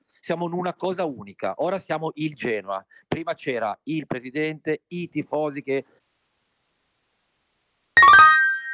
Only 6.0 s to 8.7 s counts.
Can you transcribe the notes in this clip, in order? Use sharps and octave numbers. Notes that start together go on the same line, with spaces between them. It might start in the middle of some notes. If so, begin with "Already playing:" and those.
A#6
C#6
D6
G6
D#6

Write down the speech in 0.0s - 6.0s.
Siamo in una cosa unica, ora siamo il Genoa. Prima c'era il presidente, i tifosi che